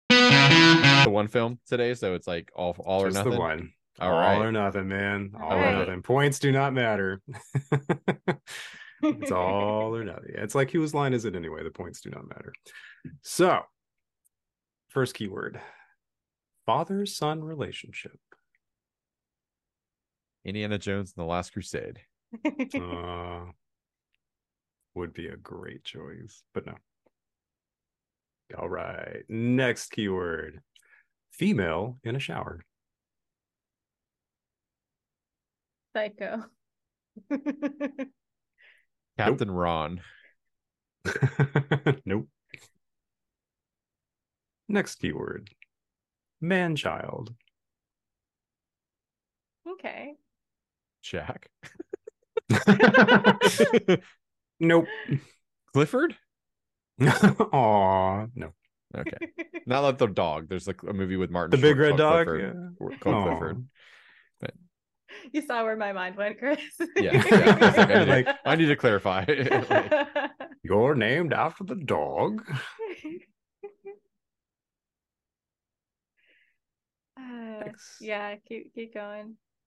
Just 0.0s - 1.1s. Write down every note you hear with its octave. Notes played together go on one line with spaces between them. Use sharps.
B3
C#3
E3
C#3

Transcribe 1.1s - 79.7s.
the one film today? So it's like all all just or nothing. The one. All, all right. or nothing, man. All, all or right. nothing. Points do not matter. it's all or nothing. It's like whose line is it anyway? The points do not matter. So, first keyword father son relationship. Indiana Jones and the Last Crusade. uh, would be a great choice, but no. All right. Next keyword female in a shower. Psycho. Captain nope. Ron. nope. Next keyword man child. Okay. Jack. nope. Clifford? Aw, no. Okay. Not like the dog. There's like a movie with Martin. The Short big red dog. Clifford, yeah. Called Aww. Clifford. You saw where my mind went, Chris. yeah, yeah. Like, I, need like, to, I, need to, clarify. like, You're named after the dog. Uh, yeah, keep keep going.